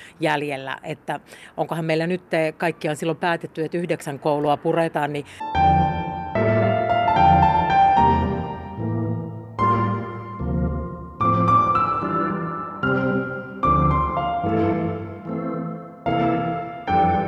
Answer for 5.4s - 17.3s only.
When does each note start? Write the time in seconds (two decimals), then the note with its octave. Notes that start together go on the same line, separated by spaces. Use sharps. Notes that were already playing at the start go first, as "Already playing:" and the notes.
Already playing: A5
5.55 E2 D3 F3 G5
6.35 A2 G3 A#3 F4 A4 E5
6.62 F5
6.90 F5
7.08 A5
7.16 E2 D3 F3 G5
7.42 A5
7.70 G5
7.97 E2 C3 G3 A#3 A#5
8.77 A2 E3 A#3
9.59 A2 G3 A#3 F4 C6
10.39 D2 C3 F3 A#3
11.20 A2 F3 C4 D6
11.48 D6
11.75 E6
12.02 E3 G3 D4 F4
12.83 C3 G3 C4 F6
13.63 D2 D3 F3 C4 D6
13.91 C6
14.17 F5
14.44 G2 E3 A3 E4 A4
15.25 E3 A3 C4
16.06 C3 E3 A#3 E4 A4 F5
16.87 F2 E3 G3 D4 A4 G5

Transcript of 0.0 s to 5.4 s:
jäljellä. Että onkohan meillä nyt kaikkiaan silloin päätetty, että yhdeksän koulua puretaan, niin